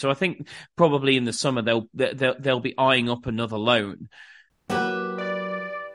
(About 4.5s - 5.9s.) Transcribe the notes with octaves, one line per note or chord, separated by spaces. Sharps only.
F#3 A#3 E4 G4 B4 F#5
D5